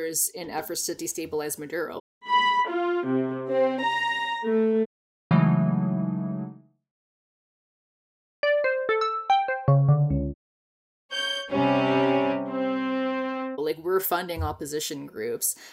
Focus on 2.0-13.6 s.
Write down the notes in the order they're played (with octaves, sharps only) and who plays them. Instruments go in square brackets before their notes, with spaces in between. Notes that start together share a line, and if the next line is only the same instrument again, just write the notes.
[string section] B5
F4
C3
C4
A#5
A3
[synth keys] C#3 E3 F#3 G#3 A3 D#4
[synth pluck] D5
C5
A4
E6
G5
C5
C#3
D3
C#2
[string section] C#5 G6
C3 G3 C#4
C4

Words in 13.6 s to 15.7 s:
Like, we're funding opposition groups.